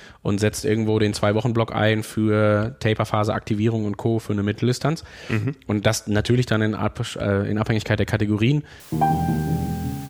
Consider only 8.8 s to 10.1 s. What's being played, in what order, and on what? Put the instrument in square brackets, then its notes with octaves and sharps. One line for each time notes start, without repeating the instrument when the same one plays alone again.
[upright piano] D#2
G5
E1
D#2
E1
E1
C#3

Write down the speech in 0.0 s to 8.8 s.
und setzt irgendwo den Zwei-Wochen-Block ein für Taperphase, Aktivierung und Co. für eine Mitteldistanz. Mhm. Und das natürlich dann in, äh, in, Abhängigkeit der Kategorien.